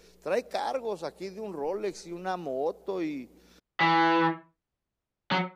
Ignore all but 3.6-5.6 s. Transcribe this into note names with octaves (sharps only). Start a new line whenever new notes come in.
E3
F#3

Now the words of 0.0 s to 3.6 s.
trae cargos aquí de un Rolex y una moto y,